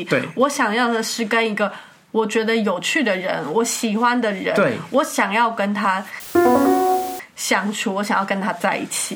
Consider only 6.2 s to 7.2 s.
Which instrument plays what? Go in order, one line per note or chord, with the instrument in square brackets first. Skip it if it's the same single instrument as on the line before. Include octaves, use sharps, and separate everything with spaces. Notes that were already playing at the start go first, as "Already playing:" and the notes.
[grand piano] F4
B3
C#4
F#4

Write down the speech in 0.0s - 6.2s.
对，我想要的是跟一个我觉得有趣的人，我喜欢的人，对，我想要跟他